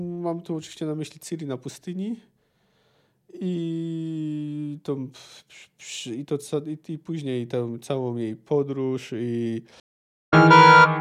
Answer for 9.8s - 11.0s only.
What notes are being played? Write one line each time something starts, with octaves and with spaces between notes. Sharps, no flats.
D#3 E3 G#4 F6
A#4 B4 F6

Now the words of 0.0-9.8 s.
mam tu oczywiście na myśli Ciri na pustyni i to, i, to, i, i później tę całą jej podróż i